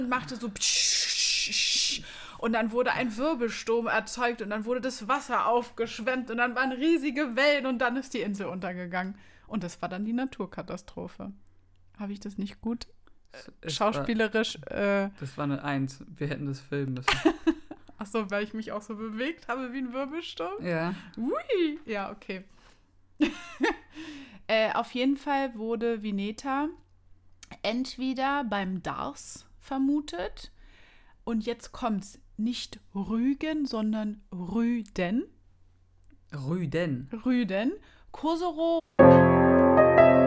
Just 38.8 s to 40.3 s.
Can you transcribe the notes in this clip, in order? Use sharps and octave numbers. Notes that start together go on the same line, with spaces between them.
F2 C3 F3 C#5
D#5
E5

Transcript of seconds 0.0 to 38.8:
und machte so und dann wurde ein Wirbelsturm erzeugt und dann wurde das Wasser aufgeschwemmt und dann waren riesige Wellen und dann ist die Insel untergegangen. Und das war dann die Naturkatastrophe. Habe ich das nicht gut es schauspielerisch äh, War, das war eine Eins. Wir hätten das filmen müssen. Ach so, weil ich mich auch so bewegt habe wie ein Wirbelsturm? ja. Ui! Ja, okay. äh, auf jeden Fall wurde Vineta entweder beim Dars vermutet und jetzt kommt's nicht Rügen, sondern Rüden. Rüden. Rüden, Kosoro